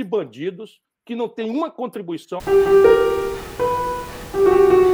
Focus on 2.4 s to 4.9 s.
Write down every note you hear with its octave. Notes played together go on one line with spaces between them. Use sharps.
G4
G4
A#4
B4
G4
F#4
G4
F#4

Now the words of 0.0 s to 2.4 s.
bandidos, que não tem uma contribuição